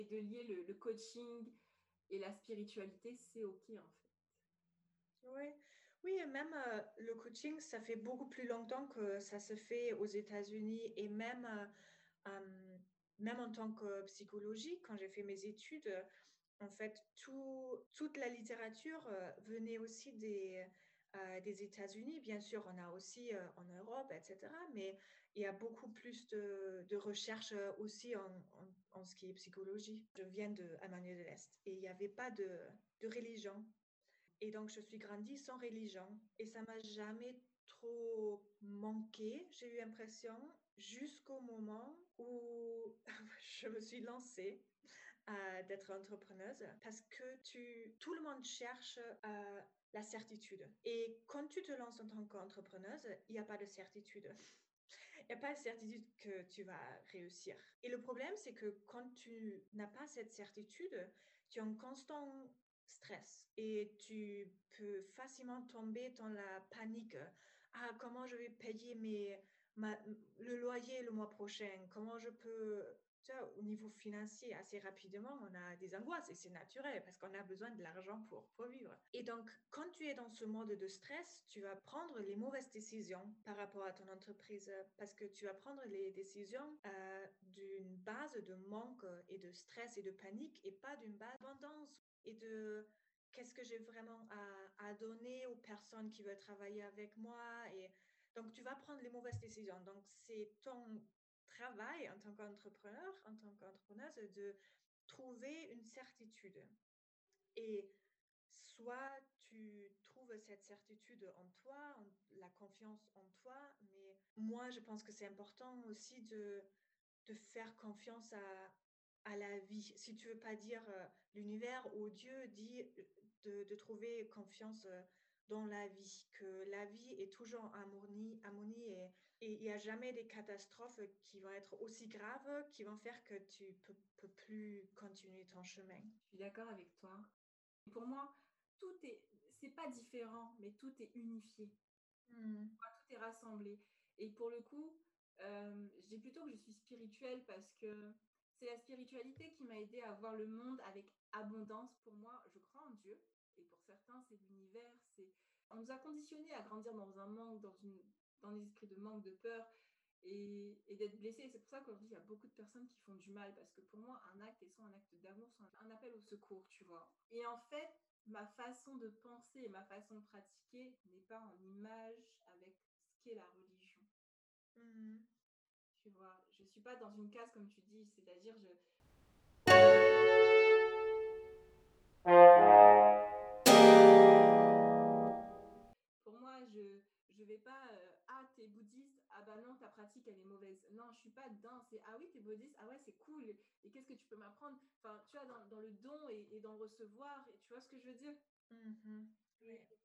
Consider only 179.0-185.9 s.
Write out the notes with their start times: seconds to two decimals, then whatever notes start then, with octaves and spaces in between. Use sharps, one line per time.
179.67 F#4 A4 C#5
182.26 F3
182.56 G#2
183.66 E3 G3 A#3 G4 G#4 D#5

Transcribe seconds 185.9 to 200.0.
pour moi, je je vais pas euh, ah t'es bouddhiste, ah bah non ta pratique elle est mauvaise. Non, je suis pas dedans. C'est ah oui t'es bouddhiste, ah ouais c'est cool. Et qu'est-ce que tu peux m'apprendre? Enfin tu vois dans, dans le don et, et, dans le recevoir. Et tu vois ce que je veux dire? Mmh Et,